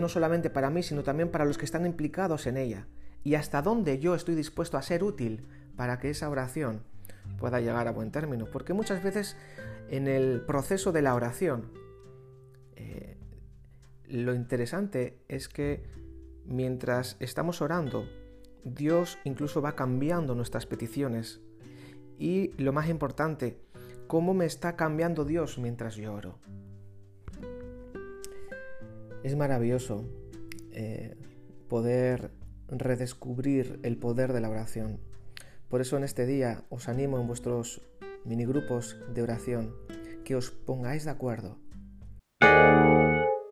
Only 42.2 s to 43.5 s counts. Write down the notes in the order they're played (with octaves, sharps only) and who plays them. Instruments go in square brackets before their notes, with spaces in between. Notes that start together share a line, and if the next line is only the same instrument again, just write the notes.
[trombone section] D#2 [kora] G#4 D5 D#5 [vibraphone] A4 C5 G#5 [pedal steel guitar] F#5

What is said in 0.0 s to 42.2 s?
no solamente para mí, sino también para los que están implicados en ella. Y hasta dónde yo estoy dispuesto a ser útil para que esa oración pueda llegar a buen término. Porque muchas veces en el proceso de la oración, eh, lo interesante es que mientras estamos orando, Dios incluso va cambiando nuestras peticiones. Y lo más importante, cómo me está cambiando Dios mientras yo oro. Es maravilloso eh, poder redescubrir el poder de la oración. Por eso en este día os animo en vuestros minigrupos de oración que os pongáis de acuerdo